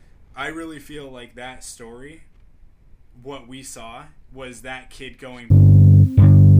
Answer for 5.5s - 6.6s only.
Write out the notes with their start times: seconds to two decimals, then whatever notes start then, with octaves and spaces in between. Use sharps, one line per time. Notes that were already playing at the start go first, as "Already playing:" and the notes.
Already playing: G2 D3 C4
6.17 G2 D3